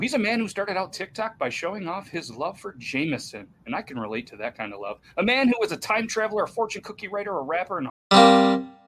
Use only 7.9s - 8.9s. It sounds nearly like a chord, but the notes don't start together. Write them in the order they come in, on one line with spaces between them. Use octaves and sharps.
G3 C4 A#3